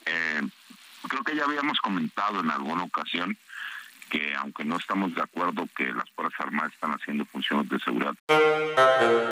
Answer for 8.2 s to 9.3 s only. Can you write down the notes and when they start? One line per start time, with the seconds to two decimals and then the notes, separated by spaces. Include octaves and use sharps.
8.29 D#3
8.77 C3
9.00 A#2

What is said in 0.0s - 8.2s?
Eh, creo que ya habíamos comentado en alguna ocasión que aunque no estamos de acuerdo que las Fuerzas Armadas están haciendo funciones de seguridad